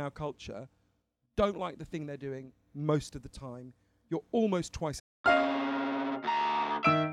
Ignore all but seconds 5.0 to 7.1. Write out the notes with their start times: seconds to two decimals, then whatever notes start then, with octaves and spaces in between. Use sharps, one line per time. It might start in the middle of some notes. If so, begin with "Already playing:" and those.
5.26 C3 C#4 D#5 F5 F6
6.24 D2 A#5
6.84 D#3 E5 E6 D7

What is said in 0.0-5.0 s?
our culture don't like the thing they're doing most of the time you're almost twice